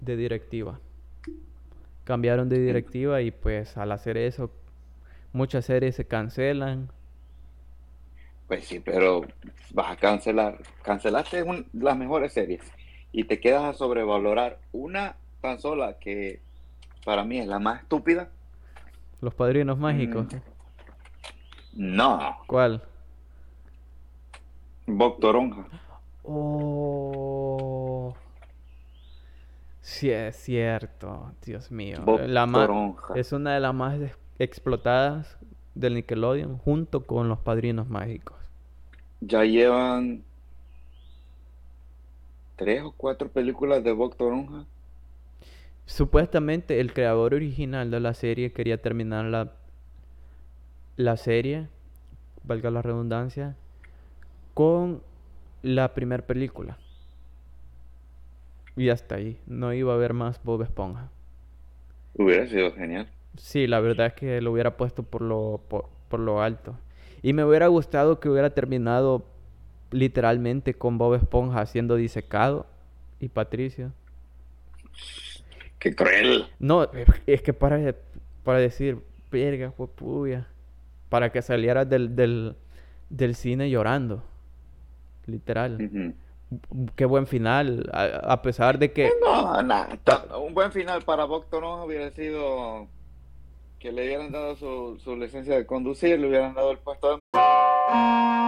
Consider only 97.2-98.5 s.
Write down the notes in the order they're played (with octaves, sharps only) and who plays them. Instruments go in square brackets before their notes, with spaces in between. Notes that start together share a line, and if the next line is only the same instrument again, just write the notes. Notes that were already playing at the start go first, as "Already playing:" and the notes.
[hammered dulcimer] C5 D5 F#5
[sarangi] A#3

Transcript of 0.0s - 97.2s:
de directiva. Cambiaron de directiva y pues al hacer eso, muchas series se cancelan. Pues sí, pero vas a cancelar. Cancelaste un- las mejores series y te quedas a sobrevalorar una tan sola que para mí es la más estúpida. Los Padrinos Mágicos. No, ¿Cuál? Bob Toronja. Oh. Sí, es cierto. Dios mío. Bob La Toronja. es una de las más explotadas del Nickelodeon junto con Los Padrinos Mágicos. Ya llevan tres o cuatro películas de Bob Toronja. Supuestamente el creador original de la serie quería terminar la, la serie, valga la redundancia, con la primera película. Y hasta ahí. No iba a haber más Bob Esponja. Hubiera sido genial. Sí, la verdad es que lo hubiera puesto por lo, por, por lo alto. Y me hubiera gustado que hubiera terminado literalmente con Bob Esponja siendo disecado y Patricio. ¡Qué cruel! No, es que para, para decir, verga, fue puya. Para que salieras del, del, del cine llorando. Literal. Qué buen final. A, a pesar de que. No, nada. Un buen final para Toronja hubiera sido que le hubieran dado su, su licencia de conducir, le hubieran dado el puesto de